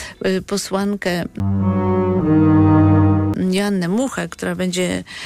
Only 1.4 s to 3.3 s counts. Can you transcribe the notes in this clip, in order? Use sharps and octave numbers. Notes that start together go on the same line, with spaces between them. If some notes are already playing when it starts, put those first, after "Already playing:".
Already playing: G2
F#3
G2 D#3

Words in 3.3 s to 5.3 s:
Joannę Muchę, która będzie